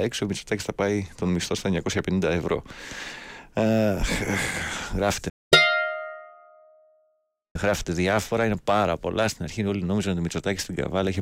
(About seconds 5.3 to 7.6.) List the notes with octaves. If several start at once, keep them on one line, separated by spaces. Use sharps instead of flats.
D#5 F5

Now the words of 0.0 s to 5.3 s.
6, ο Μητσοτάκης θα πάει τον μισθό στα 950 ευρώ. Ε, γράφετε,